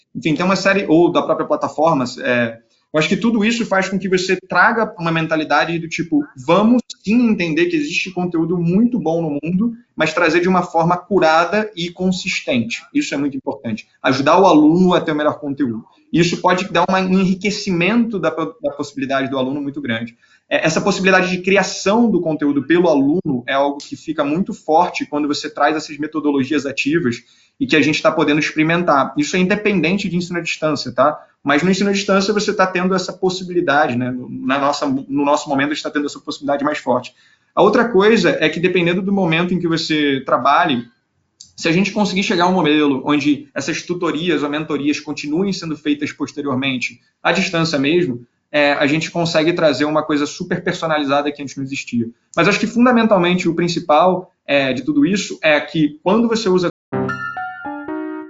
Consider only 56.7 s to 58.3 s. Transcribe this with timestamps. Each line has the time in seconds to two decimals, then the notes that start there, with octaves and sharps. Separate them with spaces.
56.92 G2 C3 G3 B3
57.09 E6 F6 A6
57.37 F#5
57.65 D4 G#5
57.88 D#4 F#4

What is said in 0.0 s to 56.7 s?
Enfim, tem uma série, ou da própria plataforma, é, Eu acho que tudo isso faz com que você traga uma mentalidade do tipo, vamos sim entender que existe conteúdo muito bom no mundo, mas trazer de uma forma curada e consistente. Isso é muito importante. Ajudar o aluno a ter o melhor conteúdo. Isso pode dar um enriquecimento da, da possibilidade do aluno muito grande. É, essa possibilidade de criação do conteúdo pelo aluno é algo que fica muito forte quando você traz essas metodologias ativas e que a gente está podendo experimentar. Isso é independente de ensino à distância, tá? Mas no ensino à distância você está tendo essa possibilidade, né? Na nossa, no nosso momento, a gente está tendo essa possibilidade mais forte. A outra coisa é que dependendo do momento em que você trabalhe, se a gente conseguir chegar a um modelo onde essas tutorias ou mentorias continuem sendo feitas posteriormente, à distância mesmo, é, a gente consegue trazer uma coisa super personalizada que antes não existia. Mas acho que fundamentalmente o principal é, de tudo isso é que quando você usa